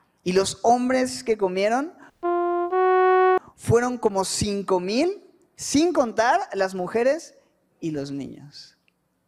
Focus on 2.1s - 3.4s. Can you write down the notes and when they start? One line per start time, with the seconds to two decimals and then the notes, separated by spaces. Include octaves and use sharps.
2.24 F4
2.72 F#4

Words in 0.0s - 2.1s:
Y los hombres que comieron